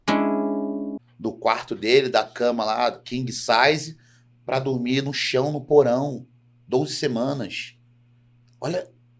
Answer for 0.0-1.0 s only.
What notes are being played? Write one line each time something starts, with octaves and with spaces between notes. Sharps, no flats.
G#3 C#4 D4 E4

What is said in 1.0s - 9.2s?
do quarto dele, da cama lá, king size, pra dormir no chão, no porão. 12 semanas. Olha.